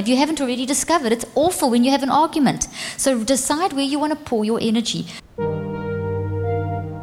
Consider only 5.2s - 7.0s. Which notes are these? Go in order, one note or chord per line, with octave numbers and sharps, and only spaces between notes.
G2 D#3 A#4
A#4
F5
D#3